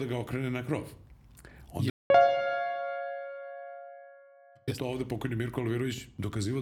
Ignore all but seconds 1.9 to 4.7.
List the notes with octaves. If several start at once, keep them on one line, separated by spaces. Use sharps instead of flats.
C#5 F5